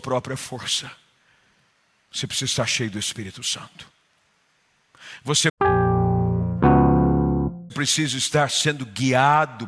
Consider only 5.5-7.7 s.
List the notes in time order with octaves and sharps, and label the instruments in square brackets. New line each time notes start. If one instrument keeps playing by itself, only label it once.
[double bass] A#1 F2 [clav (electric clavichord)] G4 G#5
[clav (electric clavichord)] C#2 B3 F#4 [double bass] F3